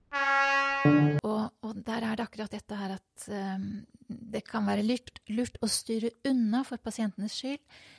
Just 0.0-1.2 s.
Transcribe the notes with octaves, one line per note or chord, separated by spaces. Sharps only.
C#4
D3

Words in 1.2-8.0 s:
Og, og der er det akkurat dette her at um, det kan være lurt, lurt å styre unna for pasientenes skyld